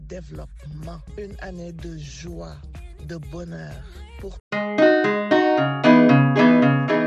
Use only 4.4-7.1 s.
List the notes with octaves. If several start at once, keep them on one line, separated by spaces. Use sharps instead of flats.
G#3
D#4 F#4
G#3
D#4 F#4
C#3
E3 B3 D#4 G#4
C#3
E3 B3 D#4 G#4
C#3
E3 B3 D#4 G#4